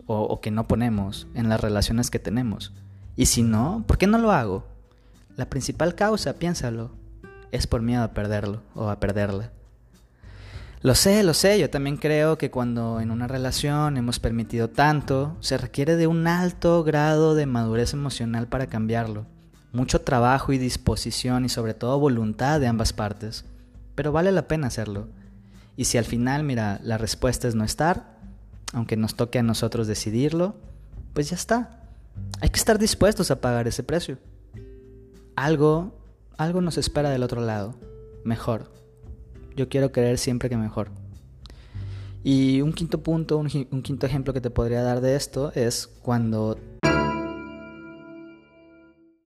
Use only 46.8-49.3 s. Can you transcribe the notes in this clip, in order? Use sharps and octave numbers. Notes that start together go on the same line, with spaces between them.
G#1 D2 E4 F6 D7